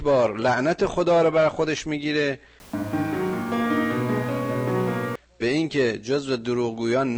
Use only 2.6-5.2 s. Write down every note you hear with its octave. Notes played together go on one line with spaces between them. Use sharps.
G#2
D#3
F#3
A#2
A#3
D#4
B2
G#3
C#4
B2
F#3
A#3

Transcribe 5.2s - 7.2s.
به اینکه جزو دروغگویان